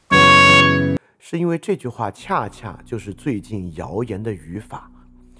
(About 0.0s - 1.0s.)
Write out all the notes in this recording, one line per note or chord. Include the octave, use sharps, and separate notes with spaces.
F#2 C#3 E3 B3 C#5
F#2 C#3 E3 B3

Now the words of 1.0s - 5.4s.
是因为这句话恰恰就是最近谣言的语法。